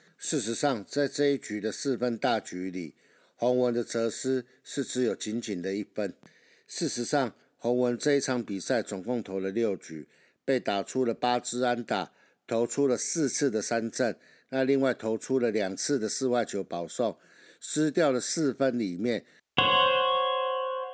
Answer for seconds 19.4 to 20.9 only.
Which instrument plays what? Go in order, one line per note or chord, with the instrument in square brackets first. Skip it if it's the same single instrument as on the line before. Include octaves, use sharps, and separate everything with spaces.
[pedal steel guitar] C5 C#5 F#5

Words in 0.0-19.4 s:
事实上，在这一局的四分大局里，洪文的责失是只有仅仅的一分。事实上，洪文这一场比赛总共投了六局，被打出了八支安打。投出了四次的三振，那另外投出了两次的四外球保送，失掉了四分，里面